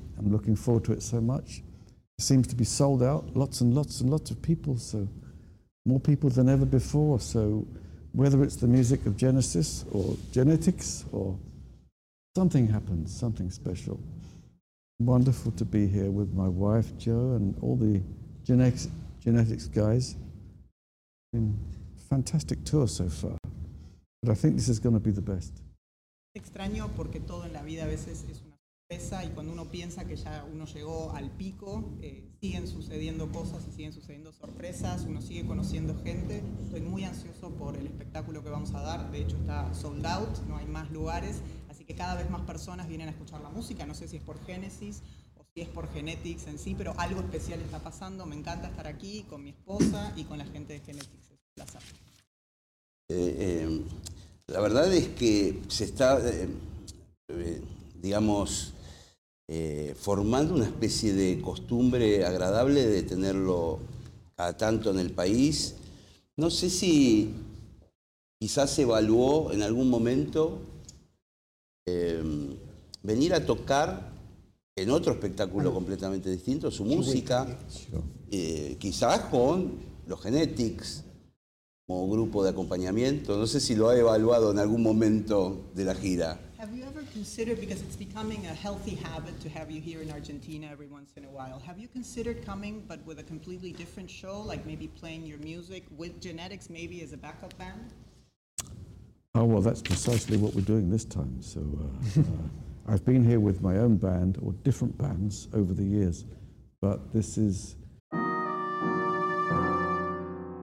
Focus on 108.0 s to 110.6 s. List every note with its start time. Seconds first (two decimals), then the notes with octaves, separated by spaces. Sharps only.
108.12 D#3 F#3 A#3 D#5
108.46 D5
108.81 D#3 F#3 A#3
109.50 F2 D3 F#3 B3